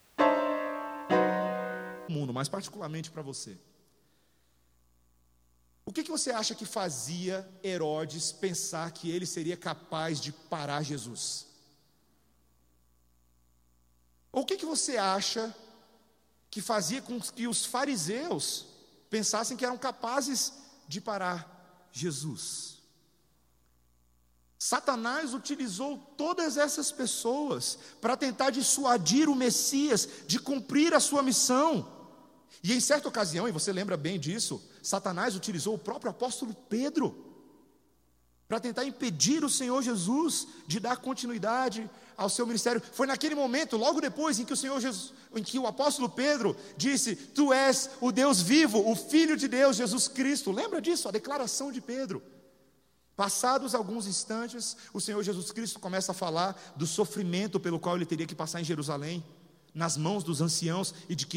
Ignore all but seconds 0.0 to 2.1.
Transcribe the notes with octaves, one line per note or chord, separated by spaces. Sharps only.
D4 D#4 C5 C#5 E5 A5
F#3 D#4 F#4 B4 C5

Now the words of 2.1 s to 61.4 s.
mundo, mas particularmente para você. O que, que você acha que fazia Herodes pensar que ele seria capaz de parar Jesus? Ou o que, que você acha que fazia com que os fariseus pensassem que eram capazes de parar Jesus. Satanás utilizou todas essas pessoas para tentar dissuadir o Messias de cumprir a sua missão. E em certa ocasião, e você lembra bem disso, Satanás utilizou o próprio apóstolo Pedro para tentar impedir o Senhor Jesus de dar continuidade ao seu ministério. Foi naquele momento, logo depois, em que o Senhor Jesus, em que o apóstolo Pedro disse: Tu és o Deus vivo, o Filho de Deus, Jesus Cristo. Lembra disso? A declaração de Pedro. Passados alguns instantes, o Senhor Jesus Cristo começa a falar do sofrimento pelo qual ele teria que passar em Jerusalém, nas mãos dos anciãos, e de que